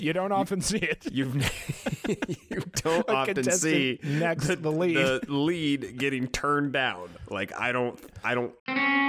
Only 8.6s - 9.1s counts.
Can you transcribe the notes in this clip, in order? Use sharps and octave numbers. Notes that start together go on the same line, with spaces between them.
C4
C#4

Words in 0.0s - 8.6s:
you don't often see it. you've you don't often see next the lead. the lead getting turned down. Like I don't I don't